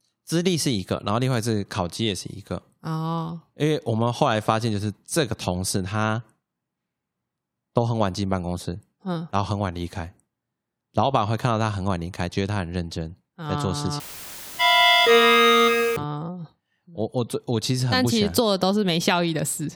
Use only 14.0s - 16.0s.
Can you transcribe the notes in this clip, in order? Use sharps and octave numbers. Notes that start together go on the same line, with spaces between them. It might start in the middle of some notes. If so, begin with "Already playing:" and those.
E5 F5 B5
A#3 A#4 D#6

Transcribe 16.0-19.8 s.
啊我我最我其实很但其实欢做的都是没效益的事。